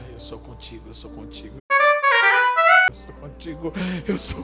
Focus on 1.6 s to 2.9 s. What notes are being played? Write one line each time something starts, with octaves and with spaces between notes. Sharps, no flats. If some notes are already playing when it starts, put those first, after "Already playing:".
C#5
D5
C#5
A#4
G4
B4
E5
F#5